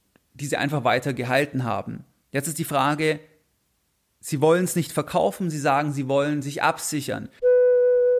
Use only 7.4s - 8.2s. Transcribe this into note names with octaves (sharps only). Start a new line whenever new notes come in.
B4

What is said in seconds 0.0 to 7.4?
die sie einfach weiter gehalten haben. Jetzt ist die Frage, Sie wollen es nicht verkaufen, sie sagen, sie wollen sich absichern.